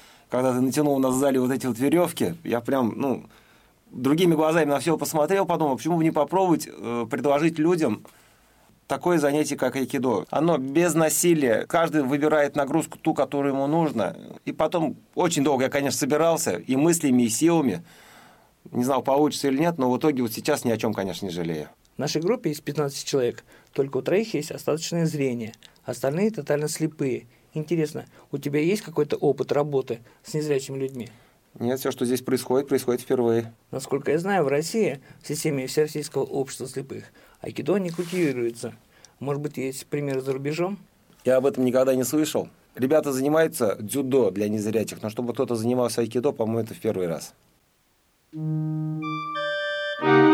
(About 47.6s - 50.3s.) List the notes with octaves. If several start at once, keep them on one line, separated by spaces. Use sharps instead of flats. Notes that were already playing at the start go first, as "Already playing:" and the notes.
D#3
D6
D5 G6 A6
C#3 A#3 D#4 G4 F#5